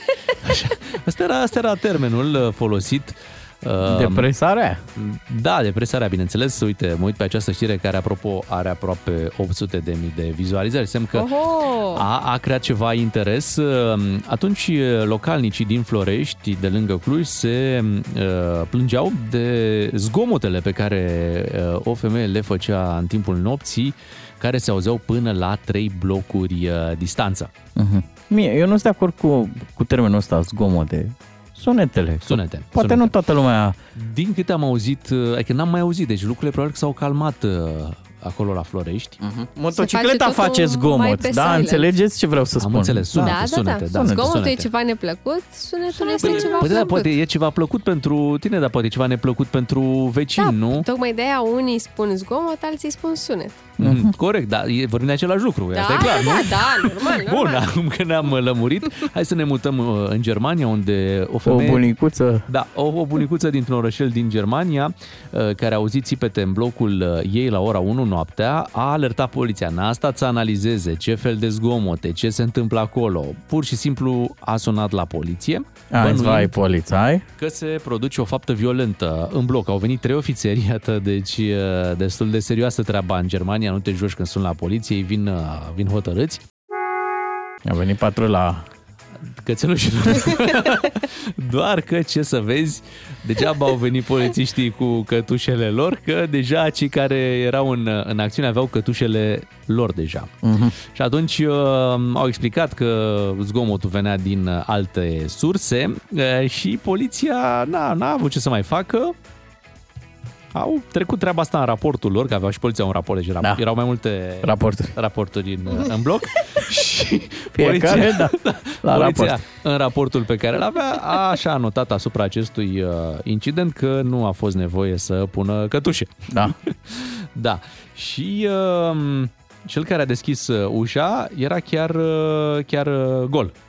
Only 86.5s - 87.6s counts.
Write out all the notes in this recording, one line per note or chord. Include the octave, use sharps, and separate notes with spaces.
F#4 G#4